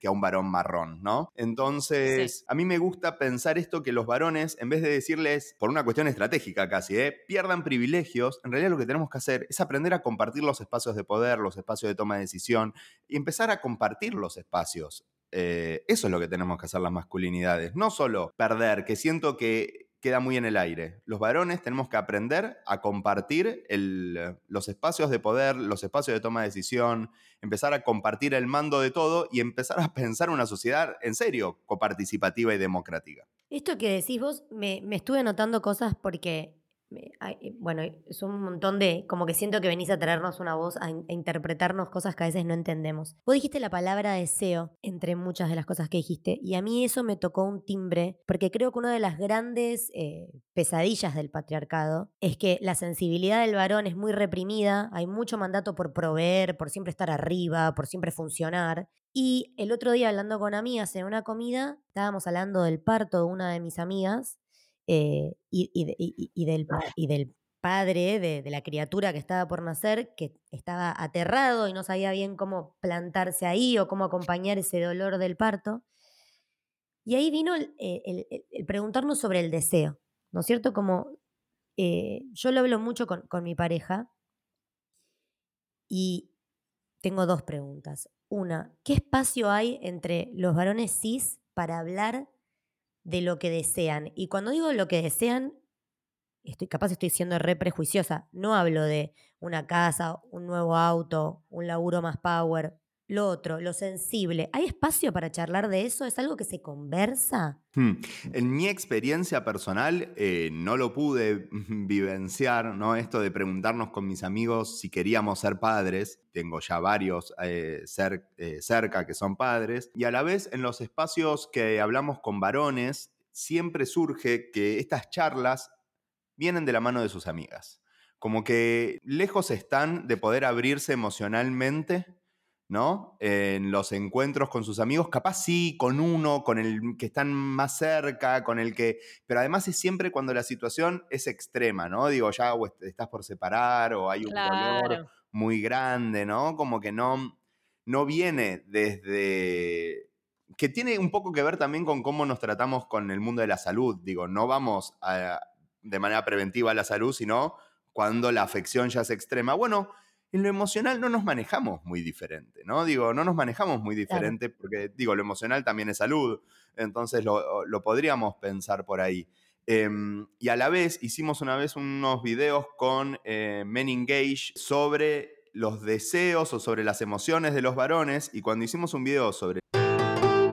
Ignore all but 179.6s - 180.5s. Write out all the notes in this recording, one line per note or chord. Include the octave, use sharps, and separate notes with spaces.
A2 E3 A3 G4
G4
F4
G4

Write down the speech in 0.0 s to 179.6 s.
que a un varón marrón, ¿no? Entonces, a mí me gusta pensar esto que los varones, en vez de decirles, por una cuestión estratégica casi, ¿eh? pierdan privilegios, en realidad lo que tenemos que hacer es aprender a compartir los espacios de poder, los espacios de toma de decisión y empezar a compartir los espacios. Eh, eso es lo que tenemos que hacer las masculinidades. No solo perder, que siento que queda muy en el aire. Los varones tenemos que aprender a compartir los espacios de poder, los espacios de toma de decisión, empezar a compartir el mando de todo y empezar a pensar una sociedad en serio, coparticipativa y democrática. Esto que decís vos, me, me estuve notando cosas porque bueno, es un montón de, como que siento que venís a traernos una voz, a, interpretarnos cosas que a veces no entendemos. Vos dijiste la palabra deseo entre muchas de las cosas que dijiste, y a mí eso me tocó un timbre, porque creo que una de las grandes eh, pesadillas del patriarcado es que la sensibilidad del varón es muy reprimida, hay mucho mandato por proveer, por siempre estar arriba, por siempre funcionar. Y el otro día hablando con amigas en una comida, estábamos hablando del parto de una de mis amigas eh, y, del, y, del, padre de, la criatura que estaba por nacer, que estaba aterrado y no sabía bien cómo plantarse ahí o cómo acompañar ese dolor del parto. Y ahí vino el, preguntarnos sobre el deseo, ¿no es cierto? Como eh, yo lo hablo mucho con, con mi pareja y tengo dos preguntas. Una, ¿qué espacio hay entre los varones cis para hablar de lo que desean. Y cuando digo lo que desean, estoy capaz estoy siendo re prejuiciosa. No hablo de una casa, un nuevo auto, un laburo más power. Lo otro, lo sensible. ¿Hay espacio para charlar de eso? ¿Es algo que se conversa? Hmm. En mi experiencia personal eh, no lo pude vivenciar, ¿no? Esto de preguntarnos con mis amigos si queríamos ser padres. Tengo ya varios eh, eh, cerca que son padres. Y a la vez en los espacios que hablamos con varones, siempre surge que estas charlas vienen de la mano de sus amigas. Como que lejos están de poder abrirse emocionalmente ¿no? En los encuentros con sus amigos, capaz sí, con uno, con el que están más cerca, con el que... Pero además es siempre cuando la situación es extrema, ¿no? Digo, ya o estás por separar o hay un dolor muy grande, ¿no? Como que no, no viene desde... que tiene un poco que ver también con cómo nos tratamos con el mundo de la salud. Digo, no vamos de manera preventiva a la salud, sino cuando la afección ya es extrema. Bueno, en lo emocional no nos manejamos muy diferente, ¿no? Digo, no nos manejamos muy diferente porque, digo, lo emocional también es salud, entonces lo, podríamos pensar por ahí. Em, y a la vez hicimos una vez unos videos con eh, Men Engage sobre los deseos o sobre las emociones de los varones y cuando hicimos un video sobre